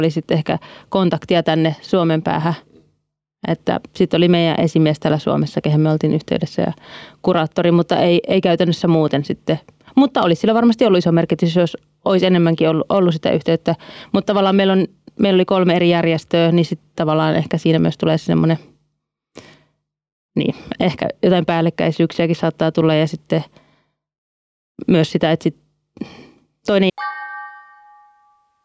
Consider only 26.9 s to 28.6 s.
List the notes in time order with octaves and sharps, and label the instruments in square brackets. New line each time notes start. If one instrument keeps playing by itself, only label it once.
[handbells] G#5 D6 G6 A#6